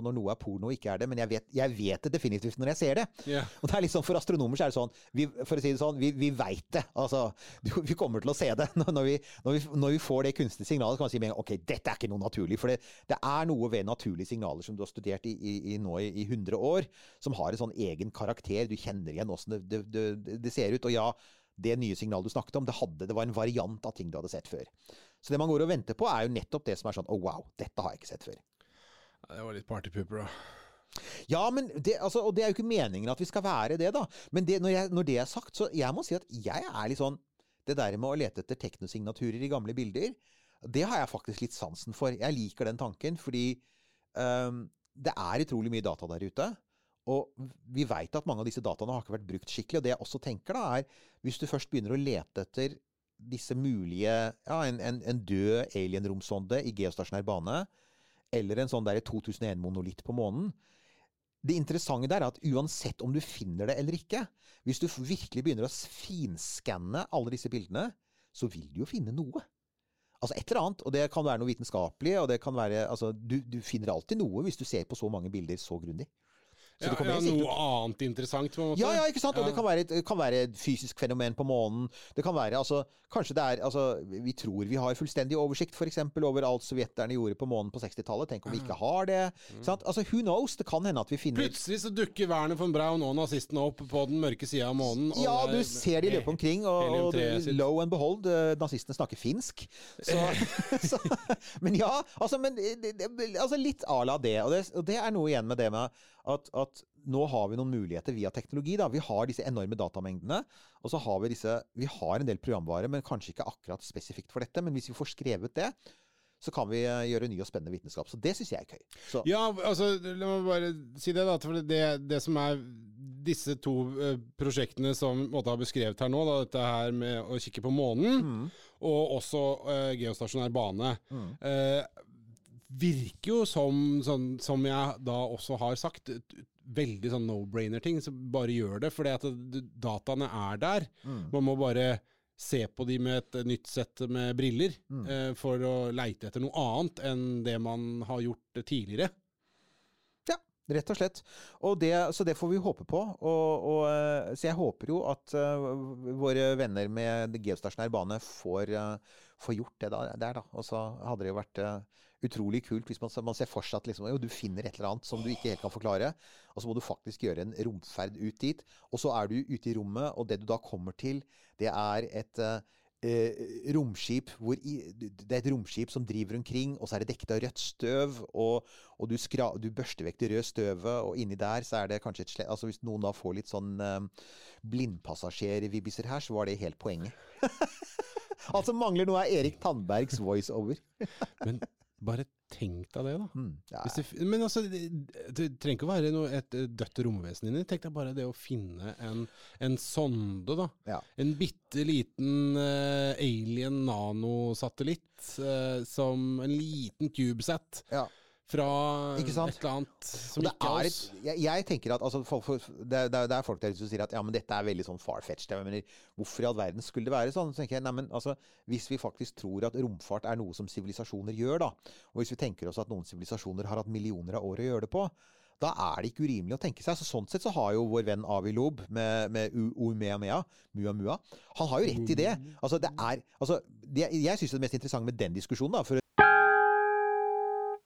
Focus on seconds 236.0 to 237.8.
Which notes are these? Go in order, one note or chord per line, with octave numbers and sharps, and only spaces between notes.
G#4 G5 G#5 F6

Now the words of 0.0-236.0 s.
når noe er porno og ikke er det, men jeg vet, jeg vet det definitivt når jeg ser det. Yeah. Og det er liksom, For astronomer så er det sånn vi, For å si det sånn, vi, vi veit det. Altså, vi kommer til å se det. Når, når, vi, når, vi, når vi får det kunstige signalet, så kan man si med en gang ok, dette er ikke noe naturlig. For det, det er noe ved naturlige signaler som du har studert i, i, i nå i, i 100 år, som har en sånn egen karakter. Du kjenner igjen åssen det, det, det, det ser ut. Og ja, det nye signalet du snakket om, det, hadde, det var en variant av ting du hadde sett før. Så det man går og venter på, er jo nettopp det som er sånn oh wow, dette har jeg ikke sett før. Ja, Det var litt partypooper, da. Ja, men det, altså, og det er jo ikke meningen at vi skal være det, da. Men det, når, jeg, når det er sagt, så jeg må si at jeg er litt sånn Det der med å lete etter teknosignaturer i gamle bilder, det har jeg faktisk litt sansen for. Jeg liker den tanken, fordi um, det er utrolig mye data der ute. Og vi veit at mange av disse dataene har ikke vært brukt skikkelig. Og det jeg også tenker, da, er hvis du først begynner å lete etter disse mulige Ja, en, en, en død alien-romsonde i geostasjonær bane, eller en sånn der 2001-monolitt på månen det interessante der er at uansett om du finner det eller ikke, hvis du virkelig begynner å finskanne alle disse bildene, så vil du jo finne noe. Altså et eller annet, og det kan være noe vitenskapelig, og det kan være Altså, du, du finner alltid noe hvis du ser på så mange bilder så grundig. Så Ja, ja, sikkert- noe annet interessant, på en måte. ja, ja, ikke sant? Og det kan, være et, kan være et fysisk fenomen på månen. Det kan være, altså Kanskje det er altså, Vi tror vi har fullstendig oversikt f.eks. over alt sovjeterne gjorde på månen på 60-tallet. Tenk om vi ikke har det. Mm. sant? Altså, Who knows? Det kan hende at vi finner Plutselig så dukker Werner von Braun og nazistene opp på den mørke sida av månen. og Ja, du er- ser de løpe omkring, og, og det- low and behold, eh, nazistene snakker finsk. Så, så, men ja, altså, men, det, altså litt à la det. Og, det. og det er noe igjen med det med at, at nå har vi noen muligheter via teknologi. Da. Vi har disse enorme datamengdene, og så har vi disse Vi har en del programvare, men kanskje ikke akkurat spesifikt for dette. Men hvis vi får skrevet det, så kan vi eh, gjøre ny og spennende vitenskap. Så det syns jeg er gøy. Så, Ja, altså, la meg bare si det, da. For det, det som er disse to eh, prosjektene som måte har beskrevet her nå, da, dette her med å kikke på månen, og også uh, geostasjonær bane, eh, virker jo som, som, som jeg da også har sagt, veldig sånn no-brainer-ting. Så bare gjør det, For dataene er der. Man må bare se på de med et nytt sett med briller, eh, for å leite etter noe annet enn det man har gjort tidligere. Rett og slett. Og det, så det får vi håpe på. Og, og, eh, så jeg håper jo at eh, våre venner med geostasjonær bane får, eh, får gjort det der, da. Og så hadde det jo vært utrolig kult hvis man, man ser for seg at liksom, jo, du finner et eller annet som du ikke helt kan forklare, og så må du faktisk gjøre en romferd ut dit. Og så er du ute i rommet, og det du da kommer til, det er et eh, romskip hvor i, Det er et romskip som driver omkring, og så er det dekket av rødt støv, og, og du, skra, du børster vekk det røde støvet, og inni der så er det kanskje et slett Altså hvis noen da får litt sånn eh, blindpassasjervibbiser her, så var det helt poenget. altså mangler noe av Erik Tandbergs voiceover. Men bare tenk deg det, da. ja. Hvis det, men altså, det, det trenger ikke å være noe, et dødt romvesen inni. Tenk deg bare det å finne en, en sonde, da. Ja. En bitte liten uh, alien nanosatellitt, uh, som en liten CubeSat. Ja. Fra et eller annet som det ikke er er oss. jeg, jeg tenker at altså, for, det, det, det er folk der ute som sier at ja, men dette er veldig sånn far-fetched. Jeg mener, hvorfor i all verden skulle det være sånn? Så tenker jeg, nei, men altså, Hvis vi faktisk tror at romfart er noe som sivilisasjoner gjør, da, og hvis vi tenker oss at noen sivilisasjoner har hatt millioner av år å gjøre det på, da er det ikke urimelig å tenke seg. Så Sånn sett så har jo vår venn Avi Lob med, med Umeamea, Mua Mua, han har jo rett i det. Altså, det er, altså, det, jeg syns det mest interessante med den diskusjonen, da, for